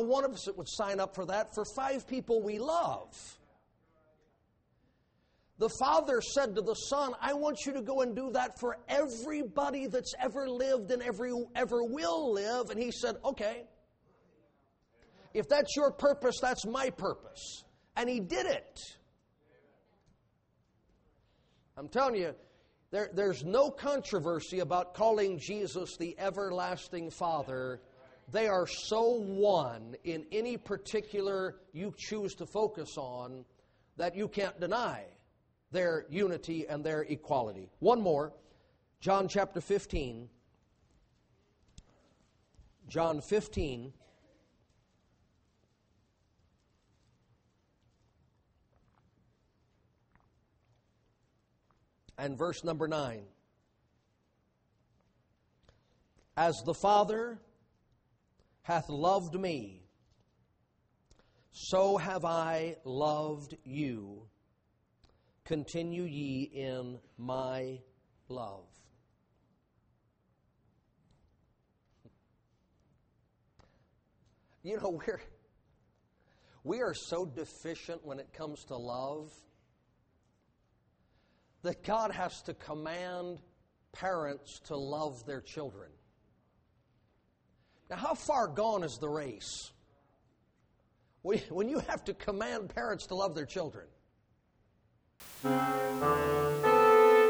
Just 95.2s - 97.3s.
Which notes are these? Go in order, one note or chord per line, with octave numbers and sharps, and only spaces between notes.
C#3 C4
E2 D3
B3 C4 A4